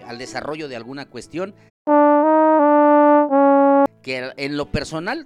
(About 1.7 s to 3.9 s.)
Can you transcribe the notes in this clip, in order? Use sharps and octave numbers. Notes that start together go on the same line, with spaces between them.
D4
D#4
D4
C#4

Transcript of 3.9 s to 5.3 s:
que en lo personal